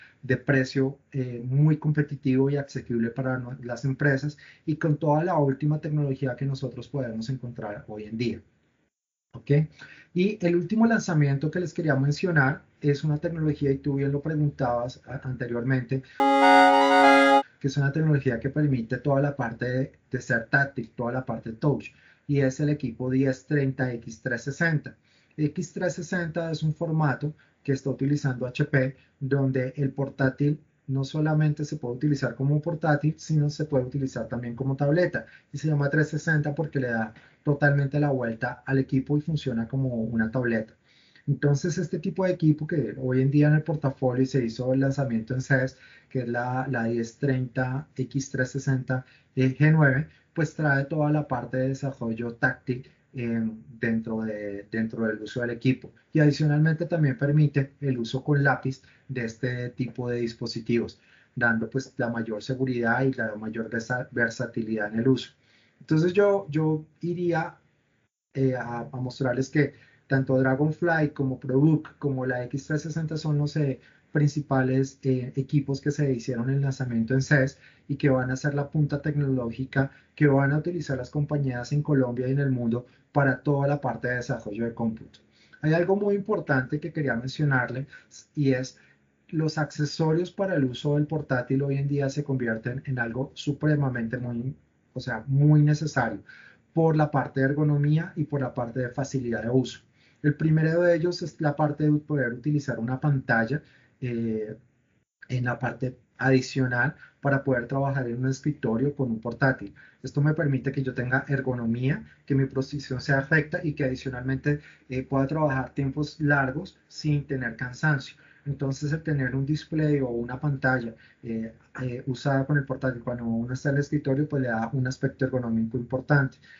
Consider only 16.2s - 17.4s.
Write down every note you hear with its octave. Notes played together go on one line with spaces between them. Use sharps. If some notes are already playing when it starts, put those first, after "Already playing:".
Already playing: C#4 G#4
F#5 A#5
A#5
B5
F#5 A#5
F5 G#5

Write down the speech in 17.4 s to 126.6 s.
que es una tecnología que permite toda la parte de, de ser táctil, toda la parte touch y es el equipo 1030 X360. X360 es un formato que está utilizando HP donde el portátil no solamente se puede utilizar como portátil, sino se puede utilizar también como tableta. Y se llama 360 porque le da totalmente la vuelta al equipo y funciona como una tableta. Entonces, este tipo de equipo que hoy en día en el portafolio se hizo el lanzamiento en CES, que es la, la 1030 X360 G9, pues trae toda la parte de desarrollo táctil eh, dentro, de, dentro del uso del equipo. Y adicionalmente también permite el uso con lápiz de este tipo de dispositivos, dando pues la mayor seguridad y la mayor versatilidad en el uso. Entonces yo, yo iría eh, a, mostrarles que tanto Dragonfly como ProBook como la X360 son los eh, principales eh, equipos que se hicieron el lanzamiento en CES y que van a ser la punta tecnológica que van a utilizar las compañías en Colombia y en el mundo para toda la parte de desarrollo de cómputo. Hay algo muy importante que quería mencionarle y es los accesorios para el uso del portátil hoy en día se convierten en algo supremamente muy, o sea, muy necesario por la parte de ergonomía y por la parte de facilidad de uso. El primero de ellos es la parte de poder utilizar una pantalla eh, en la parte adicional para poder trabajar en un escritorio con un portátil. Esto me permite que yo tenga ergonomía, que mi posición sea recta y que adicionalmente eh, pueda trabajar tiempos largos sin tener cansancio. Entonces el tener un display o una pantalla eh, eh, usada con el portátil cuando uno está en el escritorio, pues le da un aspecto ergonómico importante.